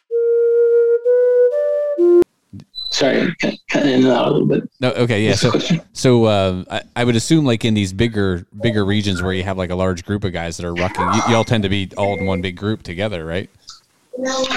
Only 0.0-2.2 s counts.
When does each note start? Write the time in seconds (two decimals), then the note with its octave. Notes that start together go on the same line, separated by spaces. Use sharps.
0.11 A#4
1.04 B4
1.51 D5
1.98 F4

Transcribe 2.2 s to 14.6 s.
Sorry, cutting in and out a little bit. No, okay, yeah. So, so uh, I, I, would assume like in these bigger bigger regions where you have like a large group of guys that are rucking, you, you all tend to be all in one big group together, right?